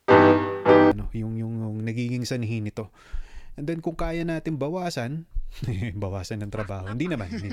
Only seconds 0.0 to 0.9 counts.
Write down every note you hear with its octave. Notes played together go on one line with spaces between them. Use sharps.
G2 E3 B3 D#4 G4
G2 E3 B3 D#4 G4